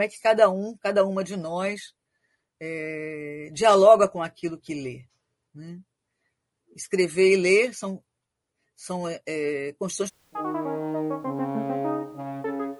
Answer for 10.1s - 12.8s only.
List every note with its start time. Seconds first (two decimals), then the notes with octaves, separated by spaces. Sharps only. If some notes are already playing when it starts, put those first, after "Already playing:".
10.35 D#3 G#4
10.44 F#4
10.54 E4
10.65 C#4
10.94 D#4
11.10 C#4
11.24 C#3 C4
11.39 C4
11.55 A3
11.69 C4
11.84 D#4
12.14 C#3
12.44 C#3 A4
12.59 G#4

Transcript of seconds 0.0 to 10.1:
é que cada um, cada uma de nós é, dialoga com aquilo que lê. Né? escrever e ler são, são é, é construções